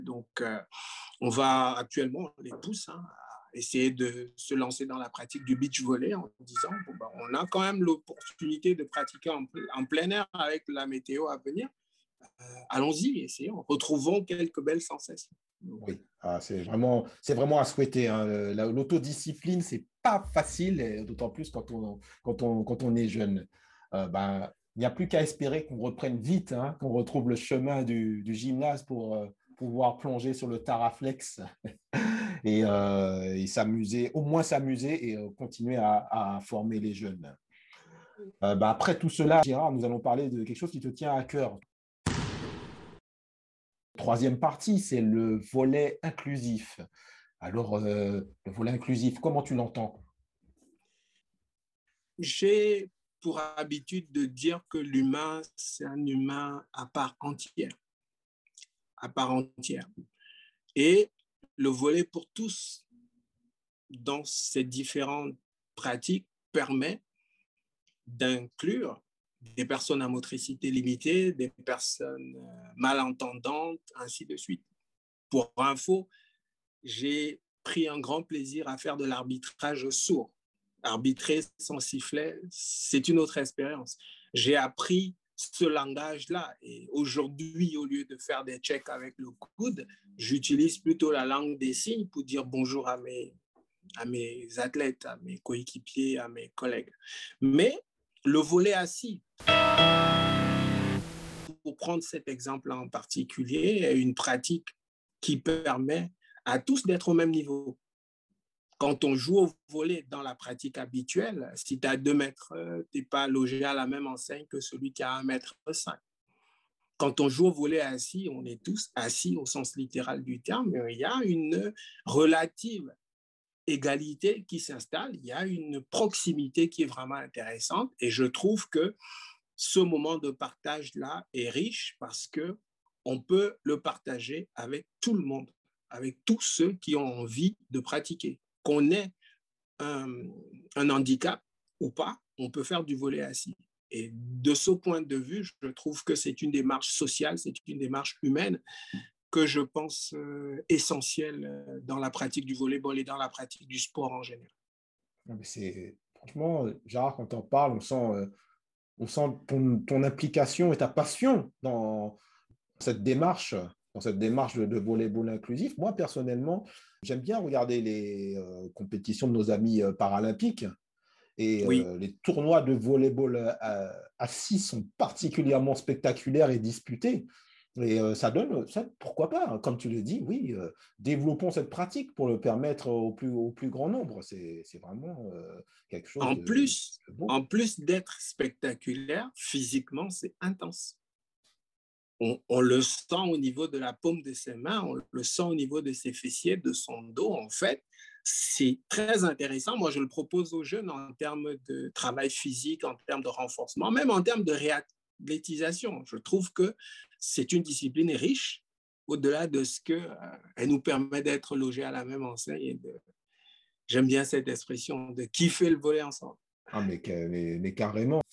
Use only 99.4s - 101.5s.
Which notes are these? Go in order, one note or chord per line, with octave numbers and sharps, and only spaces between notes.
G2 C3 D#4 E5 A#5 B5
E3 D5 E5